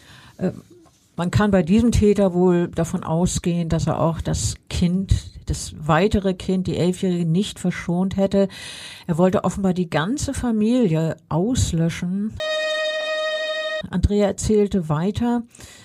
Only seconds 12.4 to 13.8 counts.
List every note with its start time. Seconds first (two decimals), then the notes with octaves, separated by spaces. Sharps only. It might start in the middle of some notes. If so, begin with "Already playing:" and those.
Already playing: D#5
13.02 D#5